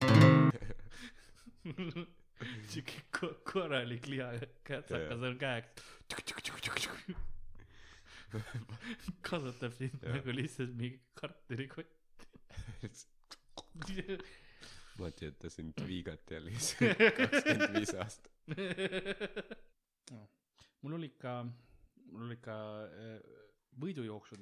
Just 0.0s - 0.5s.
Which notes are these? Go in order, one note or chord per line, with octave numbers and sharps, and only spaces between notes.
C3
A2
D#3
C3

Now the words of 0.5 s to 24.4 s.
siuke ko- korralik lihakätsakas on käeks. kasutab sind nagu lihtsalt mingi kartulikott. ma töötasin Tvigatelis kakskümmend viis aastat. mul oli ikka, mul oli ikka äh, võidujooksud,